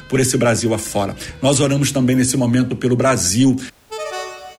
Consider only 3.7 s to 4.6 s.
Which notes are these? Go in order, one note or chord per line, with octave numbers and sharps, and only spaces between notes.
A4
D#5
D5
F#4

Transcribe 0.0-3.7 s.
por esse Brasil afora. Nós oramos também nesse momento pelo Brasil.